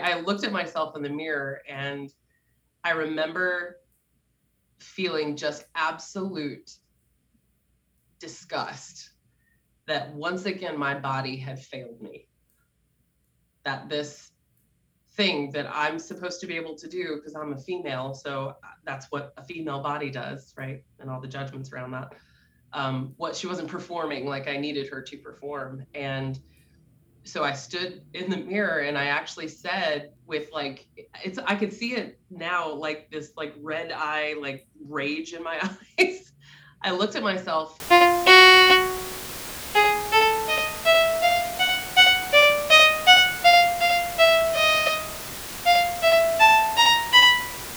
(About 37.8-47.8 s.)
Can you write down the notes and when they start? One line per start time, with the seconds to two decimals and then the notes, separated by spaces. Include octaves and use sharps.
37.91 F4
38.27 F#4
39.75 G#4
40.12 A4
40.49 D#5
40.86 E5
41.22 F5
41.60 F#5
41.97 F#5
42.33 D5
42.70 D#5
43.07 F#5
43.45 F5
43.81 F5
44.18 E5
44.55 D#5
45.66 F5
46.03 E5
46.40 A5
46.77 A#5
47.13 B5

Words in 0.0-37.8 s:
I looked at myself in the mirror and I remember feeling just absolute disgust that once again my body had failed me. That this thing that I'm supposed to be able to do because I'm a female, so that's what a female body does, right? And all the judgments around that. Um, what she wasn't performing like I needed her to perform. And so I stood in the mirror and I actually said with like it's I could see it now like this like red eye like rage in my eyes. I looked at myself